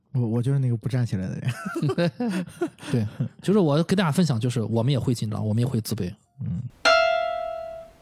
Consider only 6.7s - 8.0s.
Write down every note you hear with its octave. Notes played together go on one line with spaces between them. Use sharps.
E5 F5